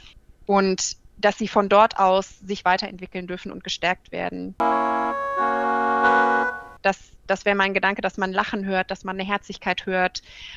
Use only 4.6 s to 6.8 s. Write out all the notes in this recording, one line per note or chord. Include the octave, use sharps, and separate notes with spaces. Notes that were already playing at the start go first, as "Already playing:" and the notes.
Already playing: A#3 C#4 E4
C#5
A#3 C#4 F#4
B4